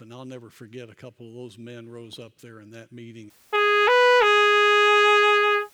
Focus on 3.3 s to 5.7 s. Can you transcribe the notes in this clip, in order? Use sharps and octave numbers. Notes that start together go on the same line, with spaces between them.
G#4
B4
G#4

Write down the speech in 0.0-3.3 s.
And I'll never forget a couple of those men rose up there in that meeting